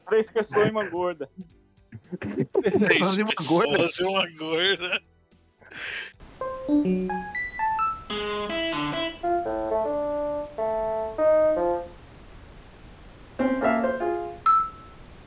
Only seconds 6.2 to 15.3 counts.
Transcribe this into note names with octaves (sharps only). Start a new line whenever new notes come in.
C5
D4
F#3
G#5
B6
A5
E6
G#3
E4
D3
E4
F4
A2
A3
D4
A3
D#4
F3
C4 C#4
A#3 C#4 A4 A#4 E5 F5
C5
F4 G#4
E6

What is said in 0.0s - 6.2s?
Três pessoas e uma gorda. Três Fazer uma gorda. pessoas e uma gorda.